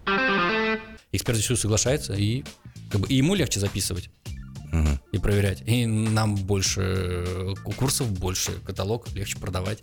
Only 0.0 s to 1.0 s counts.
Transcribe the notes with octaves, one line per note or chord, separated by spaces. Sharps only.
G3
C4
G3
F3
A3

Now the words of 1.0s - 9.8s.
Эксперт зачастую соглашается, и, как бы, и ему легче записывать угу. и проверять. И нам больше курсов, больше каталог, легче продавать.